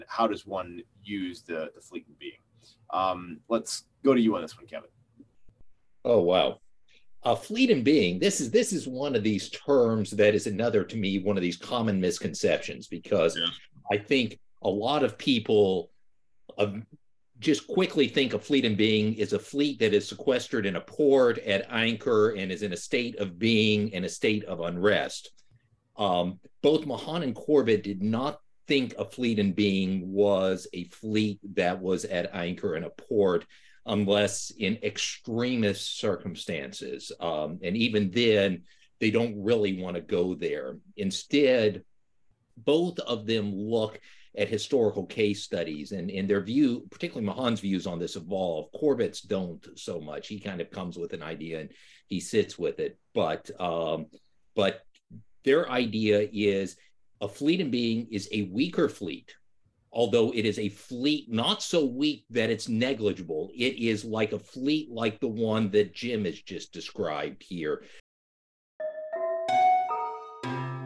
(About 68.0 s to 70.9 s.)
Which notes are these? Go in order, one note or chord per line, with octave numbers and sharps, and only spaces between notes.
D#5
F#4 E5
F#5
A4 A#5
C3 F4